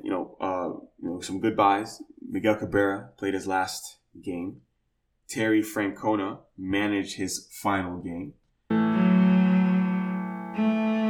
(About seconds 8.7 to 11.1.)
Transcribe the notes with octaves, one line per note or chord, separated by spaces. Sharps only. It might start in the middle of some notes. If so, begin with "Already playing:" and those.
Already playing: A2 E3 A3
F#3
A3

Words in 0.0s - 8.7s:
You know, uh, you know, some goodbyes. Miguel Cabrera played his last game. Terry Francona managed his final game,